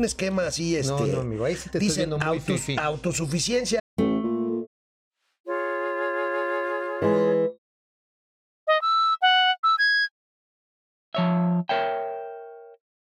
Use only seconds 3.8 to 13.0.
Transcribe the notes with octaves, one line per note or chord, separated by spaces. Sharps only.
A1 A3
A#2
F4 G#4 C#5
E3 G#3
D#5
E6
F#5
E6
G#6
F3 C#5 E5
A#4 C#5 E5 G5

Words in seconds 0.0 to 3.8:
esquema así, este. No, no, amigo, ahí sí te estoy dicen, muy autos- autosuficiencia